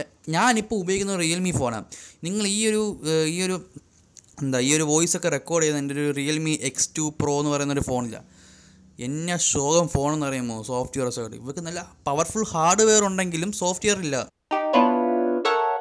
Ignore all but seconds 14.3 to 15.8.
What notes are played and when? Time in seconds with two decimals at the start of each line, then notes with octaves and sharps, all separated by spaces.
14.51 D#4 G4
14.73 B3 D4 E4 F4 B4 C#5
15.45 A4 A#4 C#5 E5 F#5